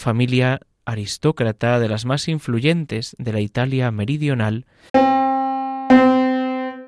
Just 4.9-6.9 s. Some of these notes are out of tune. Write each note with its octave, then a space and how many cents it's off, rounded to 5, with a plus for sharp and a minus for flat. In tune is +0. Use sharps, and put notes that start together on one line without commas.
C4 +30
C4 -20